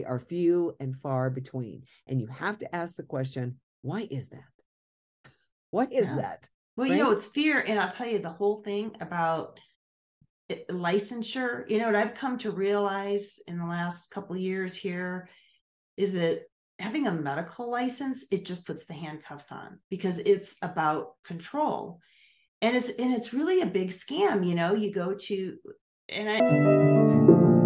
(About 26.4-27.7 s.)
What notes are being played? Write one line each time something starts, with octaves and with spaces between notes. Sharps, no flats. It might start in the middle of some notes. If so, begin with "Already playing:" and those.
Already playing: B3 E5
D3
G3 D#5
D3
A3
A#2
F3
A#2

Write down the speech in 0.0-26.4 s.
are few and far between. And you have to ask the question, why is that? What is yeah. that? Well, right? you know, it's fear. And I'll tell you the whole thing about eh, licensure. You know, what I've come to realize in the last couple years here is that having a medical license, it just puts the handcuffs on because it's about control and it's and it's really a big scam you know you go to and I,